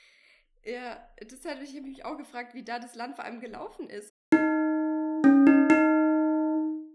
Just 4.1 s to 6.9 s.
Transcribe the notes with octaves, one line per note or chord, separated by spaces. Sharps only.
D#4
C#4
D#4
D#4